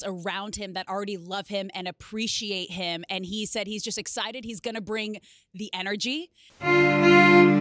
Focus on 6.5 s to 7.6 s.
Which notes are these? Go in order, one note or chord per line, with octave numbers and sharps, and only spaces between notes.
D3 G3 D4 F4
F4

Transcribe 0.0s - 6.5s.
around him that already love him and appreciate him. And he said he's just excited. He's going to bring the energy.